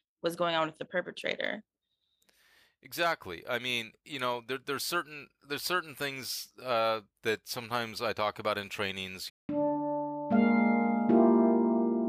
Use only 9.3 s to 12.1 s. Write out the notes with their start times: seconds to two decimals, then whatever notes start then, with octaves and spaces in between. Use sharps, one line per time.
9.49 D4
10.30 G#3 A#3 F5
11.09 A#3 E4 F4 G4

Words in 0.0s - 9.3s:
was going on with the perpetrator. Exactly. I mean, you know, there, there's certain there's certain things uh, that sometimes I talk about in trainings.